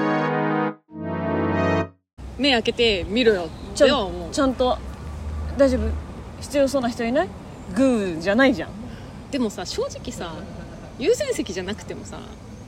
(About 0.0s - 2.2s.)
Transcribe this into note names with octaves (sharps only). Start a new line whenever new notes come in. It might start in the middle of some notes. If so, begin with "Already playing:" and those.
Already playing: D#3 G#3 B3 D#4 C#5
F#2 E3 A3 D#4
D#5